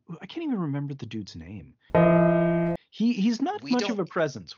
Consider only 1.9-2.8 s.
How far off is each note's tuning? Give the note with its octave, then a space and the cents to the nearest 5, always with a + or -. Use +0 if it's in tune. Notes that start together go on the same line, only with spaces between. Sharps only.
F3 -35 E4 -15 D#5 +0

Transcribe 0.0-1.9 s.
I can't even remember the dude's name.